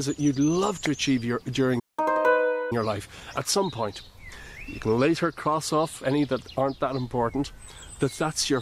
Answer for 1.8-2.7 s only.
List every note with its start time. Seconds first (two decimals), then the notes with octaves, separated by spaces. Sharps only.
1.98 D#4
2.07 C5
2.16 D#5
2.25 B4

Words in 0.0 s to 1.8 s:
that you'd love to achieve your, during